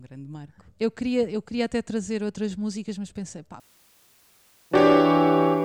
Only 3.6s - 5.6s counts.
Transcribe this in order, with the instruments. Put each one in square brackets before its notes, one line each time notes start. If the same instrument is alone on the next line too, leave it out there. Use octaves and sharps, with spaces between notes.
[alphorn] E3 [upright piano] D4 [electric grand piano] F#4 G4 C#5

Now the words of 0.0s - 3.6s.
grande marco. Eu queria, eu queria até trazer outras músicas, mas pensei, pá,